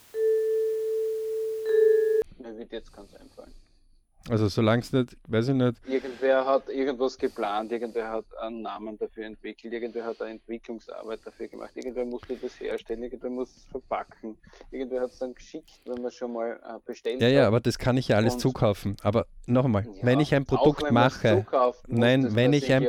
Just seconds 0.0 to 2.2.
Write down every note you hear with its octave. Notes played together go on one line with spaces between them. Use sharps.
A4
A4
G#4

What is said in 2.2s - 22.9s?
mir wird jetzt ganz einfallen. Also solange es nicht, weiß ich nicht. Irgendwer hat irgendwas geplant, irgendwer hat einen Namen dafür entwickelt, irgendwer hat eine Entwicklungsarbeit dafür gemacht, irgendwer musste das herstellen, irgendwer muss es verpacken, irgendwer hat es dann geschickt, wenn man schon mal äh, bestellt Ja, ja, aber das kann ich ja alles zukaufen. Aber noch einmal, ja, wenn ich ein Produkt auch, mache, zukauft, nein, wenn ich ein